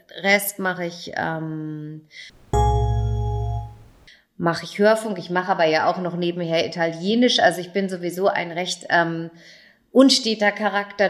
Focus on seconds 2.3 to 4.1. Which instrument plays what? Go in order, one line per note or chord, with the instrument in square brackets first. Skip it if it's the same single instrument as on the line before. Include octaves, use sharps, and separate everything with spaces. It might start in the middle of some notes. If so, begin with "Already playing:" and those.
[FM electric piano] B1 A2 G#4 F5 G#5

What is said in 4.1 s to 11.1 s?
mache ich Hörfunk, ich mache aber ja auch noch nebenher Italienisch. Also ich bin sowieso ein recht ähm, unsteter Charakter.